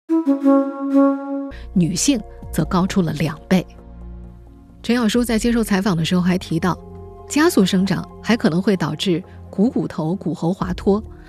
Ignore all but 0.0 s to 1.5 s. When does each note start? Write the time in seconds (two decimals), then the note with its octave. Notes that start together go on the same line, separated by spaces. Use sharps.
0.09 E4
0.26 C#4
0.42 C#4
0.92 C#4